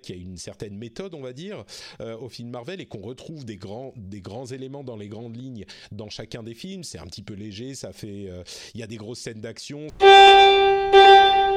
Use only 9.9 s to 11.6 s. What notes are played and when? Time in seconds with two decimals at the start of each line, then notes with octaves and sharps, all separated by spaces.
10.02 G4
10.93 G4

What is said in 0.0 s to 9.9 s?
qu'il y a une certaine méthode, on va dire, euh, au film Marvel et qu'on retrouve des grands, des grands éléments dans les grandes lignes dans chacun des films. C'est un petit peu léger, ça fait, euh, il y a des grosses scènes d'action,